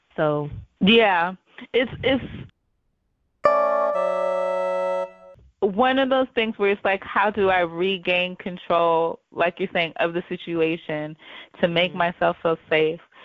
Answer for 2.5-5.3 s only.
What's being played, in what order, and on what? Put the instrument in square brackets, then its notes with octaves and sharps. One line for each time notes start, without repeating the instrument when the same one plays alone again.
[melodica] A3 C#4 [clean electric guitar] D5
[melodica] F#3 E5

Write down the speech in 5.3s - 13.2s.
one of those things where it's like, how do I regain control, like you're saying, of the situation to make mm-hmm. myself feel safe?